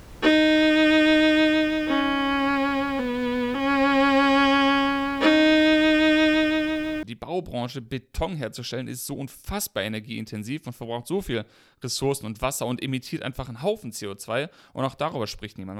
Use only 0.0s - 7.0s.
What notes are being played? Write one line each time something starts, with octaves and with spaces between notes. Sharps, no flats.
D#4
C#4
B3
C#4
D#4